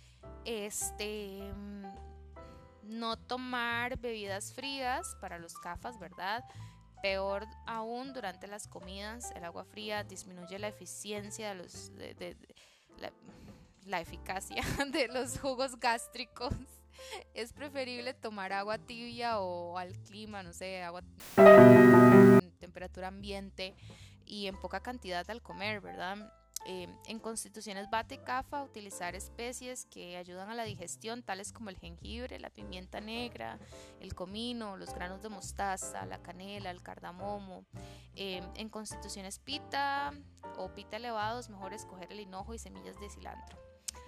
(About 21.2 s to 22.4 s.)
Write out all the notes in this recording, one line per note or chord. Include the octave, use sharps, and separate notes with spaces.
G3 E5
D#5
B2 E5
B2
B2
G3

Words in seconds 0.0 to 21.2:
Este, mm, no tomar bebidas frías para los cafas, ¿verdad? Peor aún, durante las comidas, el agua fría disminuye la eficiencia de los, de, la, eficacia de los jugos gástricos. Es preferible tomar agua tibia o al clima, no sé, agua